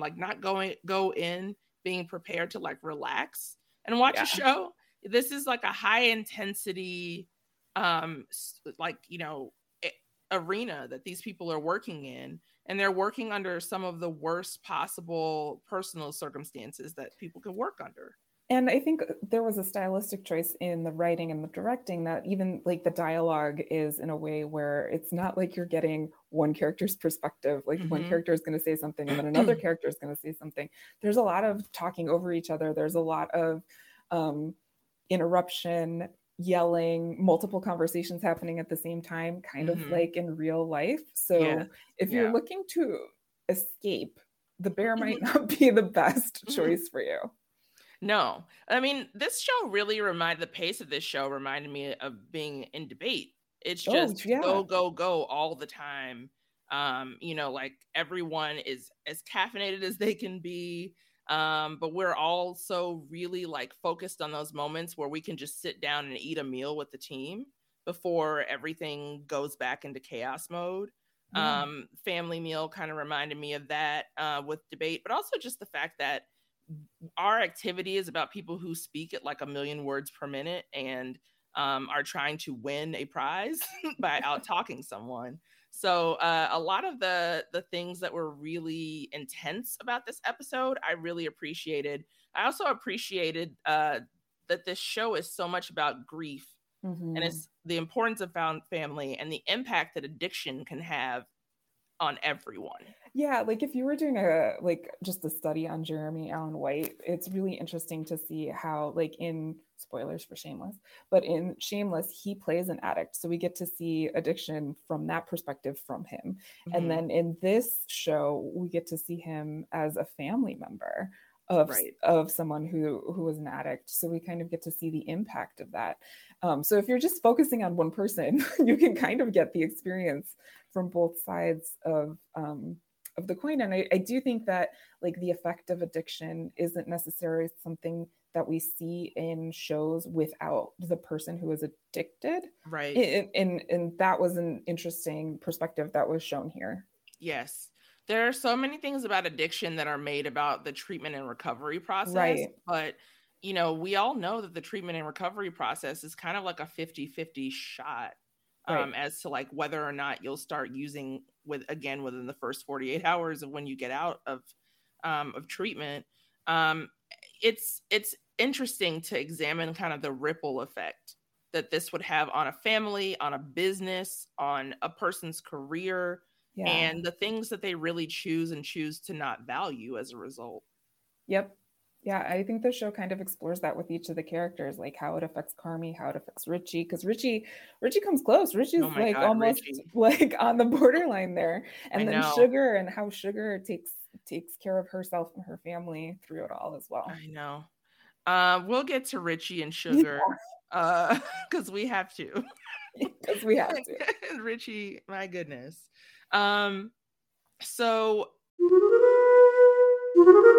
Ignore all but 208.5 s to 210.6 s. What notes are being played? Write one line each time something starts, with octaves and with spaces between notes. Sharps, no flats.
F4
F#4
G#4
A#4
B4
F4
F#4
G#4
A#4